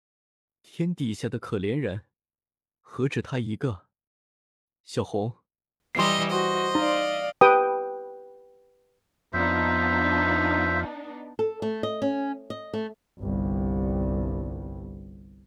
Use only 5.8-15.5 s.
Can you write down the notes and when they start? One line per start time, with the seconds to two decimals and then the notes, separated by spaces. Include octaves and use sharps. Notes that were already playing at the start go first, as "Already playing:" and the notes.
5.95 E3 G3 D#5 C6 C7
6.31 F#4 C5 D#5
6.75 D#4 D5 F5
7.41 G4 B4 G5 D#6
9.33 F2 B3 D4 D#4 F4 C5 E5
11.39 A4
11.62 A3
11.83 D#5
12.02 C#4
12.50 D#5
12.73 A3
13.20 G1 C2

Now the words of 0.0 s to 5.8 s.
天底下的可怜人，何止他一个？小红，